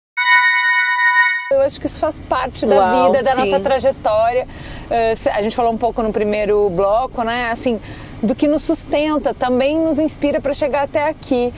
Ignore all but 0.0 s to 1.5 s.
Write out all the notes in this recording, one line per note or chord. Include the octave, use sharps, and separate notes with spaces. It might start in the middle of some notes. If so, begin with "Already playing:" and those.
B5 F#6 A#6 C#7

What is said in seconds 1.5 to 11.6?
Eu acho que isso faz parte da Uau, vida, da sim. nossa trajetória. Eh, a gente falou um pouco no primeiro bloco, né? Assim, do que nos sustenta, também nos inspira para chegar até aqui.